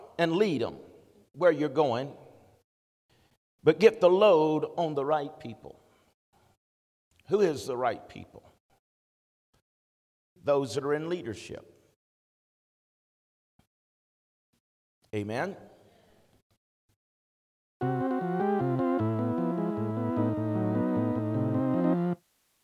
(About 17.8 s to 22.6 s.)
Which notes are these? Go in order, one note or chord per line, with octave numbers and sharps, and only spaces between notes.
C3 F#4
C4
F#4
F3
G#3 G4
C3 F4
C4 F4
A2 E4
B3
F3
G#3
A2
B3
A2 D#4
A2
F#3
B3
A2
A2
C3
C4
F3
D#4